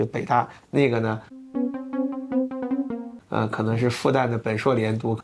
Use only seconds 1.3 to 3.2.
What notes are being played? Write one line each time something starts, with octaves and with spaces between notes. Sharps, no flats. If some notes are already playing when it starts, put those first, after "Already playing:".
Already playing: C4
B3 C#4
C4
C4 C#4
C4
B3 C4
C4
B3
C4 C#4
A#3